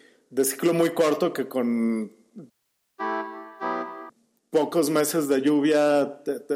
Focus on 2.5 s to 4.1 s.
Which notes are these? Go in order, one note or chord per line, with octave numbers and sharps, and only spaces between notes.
A3 E4 G4
F#3 B3 E4 G4